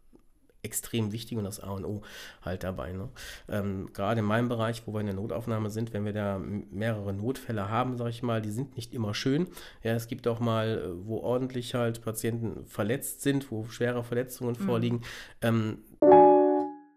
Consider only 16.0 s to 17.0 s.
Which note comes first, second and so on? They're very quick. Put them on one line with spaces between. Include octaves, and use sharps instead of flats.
D4 F#4 G#5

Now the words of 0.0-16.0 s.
extrem wichtig und das A und O halt dabei. Ne? Ähm, gerade in meinem Bereich, wo wir in der Notaufnahme sind, wenn wir da mehrere Notfälle haben, sage ich mal, die sind nicht immer schön. Ja, es gibt auch mal, äh, wo ordentlich halt Patienten verletzt sind, wo schwere Verletzungen mhm. vorliegen. Ähm,